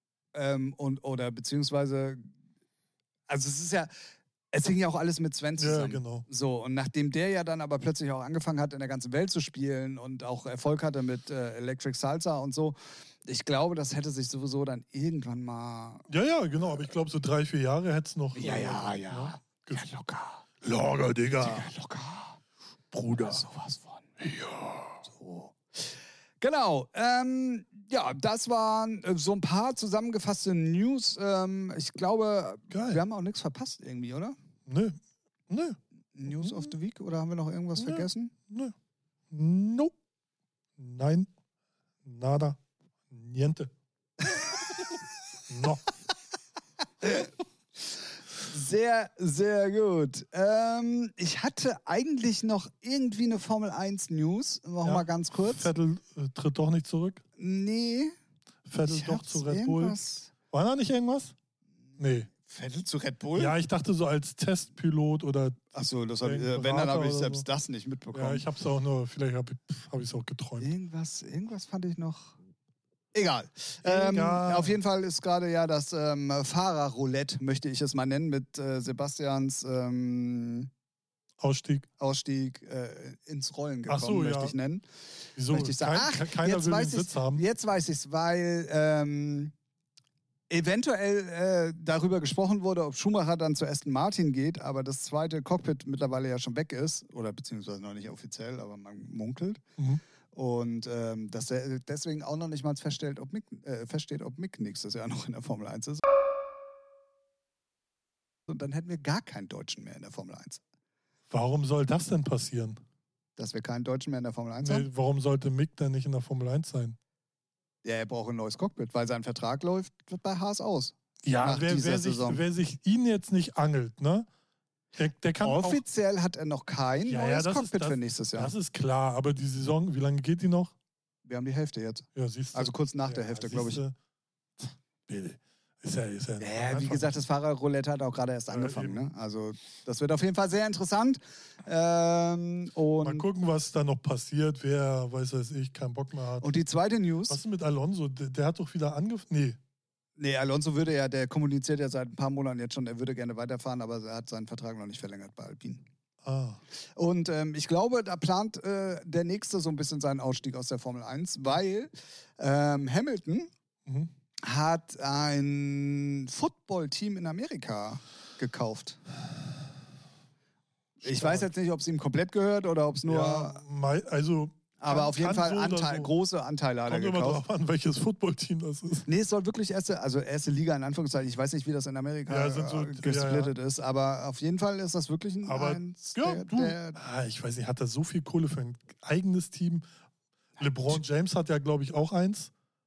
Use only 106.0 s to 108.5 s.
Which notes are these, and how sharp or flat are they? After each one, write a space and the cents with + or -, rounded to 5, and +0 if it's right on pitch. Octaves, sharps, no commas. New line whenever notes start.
C#5 +0 D6 +0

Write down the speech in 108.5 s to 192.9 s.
Und dann hätten wir gar keinen Deutschen mehr in der Formel 1. Warum soll das denn passieren? Dass wir keinen Deutschen mehr in der Formel 1 Nee, haben? warum sollte Mick denn nicht in der Formel 1 sein? Ja, er braucht ein neues Cockpit, weil sein Vertrag läuft bei Haas aus. Ja, Nach wer, dieser wer, sich, Saison. wer sich ihn jetzt nicht angelt, ne? Der, der kann auch. Offiziell hat er noch kein Ja, neues ja, das ist- Cockpit das- für nächstes Jahr. Das ist klar, aber die Saison, wie lange geht die noch? wir haben die Hälfte jetzt. Ja, siehst du. Also kurz nach der Ja, Hälfte, glaube ich. Bitte. Ist ja, ist ja, Ja, wie gesagt, das Fahrerroulette hat auch gerade erst Ja, angefangen. eben. Ne? Also das wird auf jeden Fall sehr interessant. Ähm, Mal gucken, was da noch passiert, wer, weiß weiß ich, keinen Bock mehr hat. und die zweite News. Was ist mit Alonso? Der, der hat doch wieder angefangen. Nee. Nee, Alonso würde ja, der kommuniziert ja seit ein paar Monaten jetzt schon, er würde gerne weiterfahren, aber er hat seinen Vertrag noch nicht verlängert bei Alpine. Ah. Und ähm, ich glaube, da plant äh, der Nächste so ein bisschen seinen Ausstieg aus der Formel 1, weil ähm, Hamilton Mhm. hat ein Football-Team in Amerika gekauft. Ich Stark. weiß jetzt nicht, ob es ihm komplett gehört oder ob es nur. Ja, also. Aber auf jeden Fall Anteil, so. große Anteile hat er Kommt immer gekauft. drauf an, welches Footballteam das ist. Nee, es soll wirklich erste, also erste Liga in Anführungszeichen. Ich weiß nicht, wie das in Amerika Ja, so- äh, gesplittet ist, aber auf jeden Fall ist das wirklich ein Aber eins ja, der, du, der, ah, ich weiß nicht, hat er so viel Kohle für ein eigenes Team? LeBron James hat ja, glaube ich, auch eins.